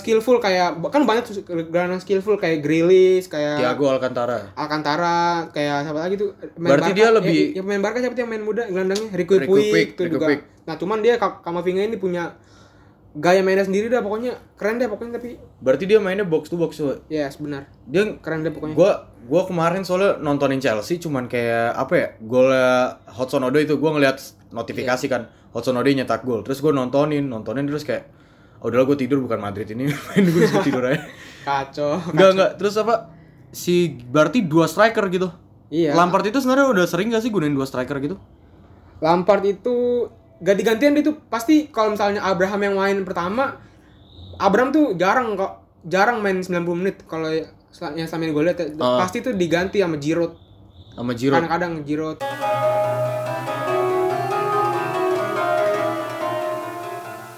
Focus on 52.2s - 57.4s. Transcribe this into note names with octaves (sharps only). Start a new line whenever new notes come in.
C#4
D4
B2 C#4 D#4
F#3 A3
B2
F#3 A3
C3 D4 E4
E3 A3 C#4 D#4
C3 E4 F#4
E3 A3
C3 F4 G4
D#3 F#3 A3 F#4 G#4
C3 F4 G4
G4
D#3 F#3 A3 E4 F#4
D3 E4 F#4
D#4
F3 G#3 D4 E4
D3 D#4 F4
F3 G#3 E4
D#4
A#2 D4 E4
F#3 A3
E4
A#2 D#4 F4
F#3 A3
A2
F#3 A3
A2